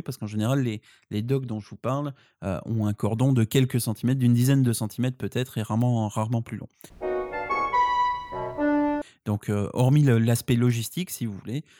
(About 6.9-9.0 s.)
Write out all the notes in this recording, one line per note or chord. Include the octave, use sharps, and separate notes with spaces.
A#3 B3 C#4 D#4 F#4
G2 G3 F5 A5
C2 B2 G#3 G#5 C#6
B5
F#2 B2
D4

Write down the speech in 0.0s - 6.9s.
parce qu'en général, les, les docks dont je vous parle euh, ont un cordon de quelques centimètres, d'une dizaine de centimètres peut-être, et rarement, rarement plus long.